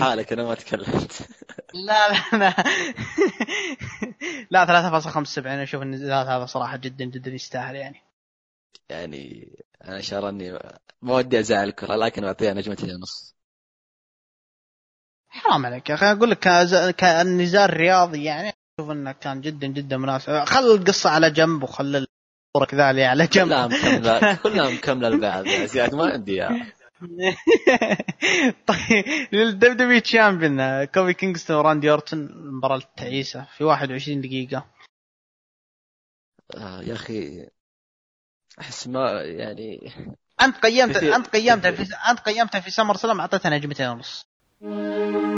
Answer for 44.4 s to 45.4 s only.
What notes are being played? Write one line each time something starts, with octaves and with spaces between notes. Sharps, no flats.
G#3 D#4 G#4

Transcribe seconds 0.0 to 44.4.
حالك أنا ما تكلمت. لا لا لا. لا ثلاثة فاصل خمسة وسبعين. أشوف النزال هذا صراحة جدا جدا يستاهل يعني. يعني أنا شعر إني ما ودي أزعلك لكن أعطيها نجمتين ونص حرام عليك يا أخي. أقول لك كنزال رياضي يعني. أشوف إنه كان جدا جدا مناسب. خل القصة على جنب وخل الصورة كذا على جنب. كلها مكمله كلها مكملة لبعض يا زياد ما عندي اياها طيب لل WWE champion كوبي كينغستون وراندي أورتن المباراة التعيسة في 21 دقيقة. آه يا أخي أحس ما يعني أنت قيمت أنت قيمتها في أنت قيمتها في SummerSlam أعطيتها نجمتين ونص.